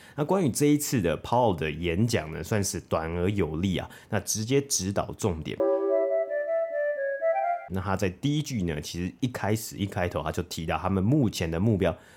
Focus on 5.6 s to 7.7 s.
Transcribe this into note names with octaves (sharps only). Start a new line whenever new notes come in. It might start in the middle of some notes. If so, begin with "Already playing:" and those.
Already playing: E4 G4 C#5
E5
E5
D5
E5
D5
C#5
E5
G5
F5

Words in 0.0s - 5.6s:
那关于这一次的 Powell 的演讲呢，算是短而有力啊，那直接指导重点。